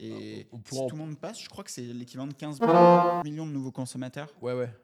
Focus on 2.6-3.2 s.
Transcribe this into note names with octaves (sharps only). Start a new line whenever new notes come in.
A#3
E3
F3